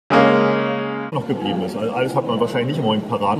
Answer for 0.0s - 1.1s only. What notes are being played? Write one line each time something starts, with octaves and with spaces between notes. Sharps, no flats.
C#3 G#3 A#3 C#4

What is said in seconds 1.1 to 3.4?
noch geblieben ist? Also alles hat man wahrscheinlich nicht im parat,